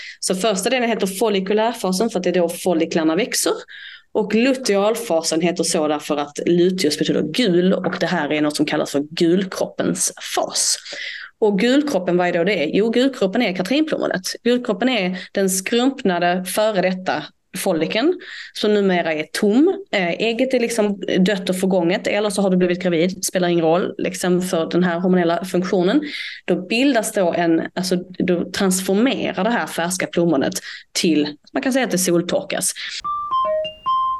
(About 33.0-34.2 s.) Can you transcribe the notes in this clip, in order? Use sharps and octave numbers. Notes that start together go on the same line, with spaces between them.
D6
C6
D#5
F7
C6